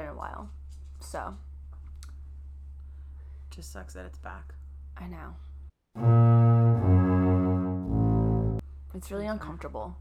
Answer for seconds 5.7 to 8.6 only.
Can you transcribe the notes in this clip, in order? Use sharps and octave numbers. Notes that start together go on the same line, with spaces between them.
A#2
F#2
A1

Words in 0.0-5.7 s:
in a while. So Just sucks that it's back. I know.